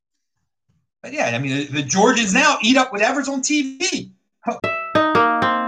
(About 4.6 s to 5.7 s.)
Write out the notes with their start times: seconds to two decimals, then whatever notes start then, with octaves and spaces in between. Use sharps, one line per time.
4.64 E5
4.95 D#4
5.15 A#3
5.42 C4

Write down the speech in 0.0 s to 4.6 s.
but yeah, I mean, the, the Georgians now eat up whatever's on TV.